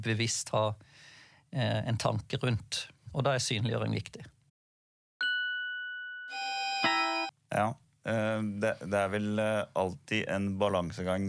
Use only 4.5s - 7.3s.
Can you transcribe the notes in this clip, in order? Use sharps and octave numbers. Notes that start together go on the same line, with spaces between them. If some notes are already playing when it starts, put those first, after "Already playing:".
F#6 F#7
G5 D#7
E4 E5 A#5